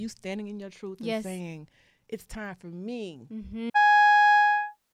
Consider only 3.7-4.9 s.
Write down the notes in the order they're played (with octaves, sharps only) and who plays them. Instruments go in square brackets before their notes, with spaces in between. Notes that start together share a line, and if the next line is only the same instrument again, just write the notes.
[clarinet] G#5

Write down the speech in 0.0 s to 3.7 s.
you standing in your truth and saying, "It's time for me Mm-hmm.